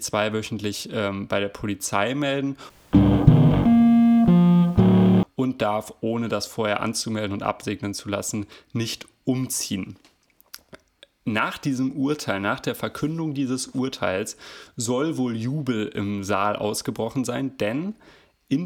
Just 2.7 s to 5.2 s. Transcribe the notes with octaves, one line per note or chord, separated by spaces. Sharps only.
C#2 A2 G3 D4
A#2 D3 E3 B3
F#1
A#3
F3
A2 F#3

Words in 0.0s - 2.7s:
zweiwöchentlich ähm, bei der Polizei melden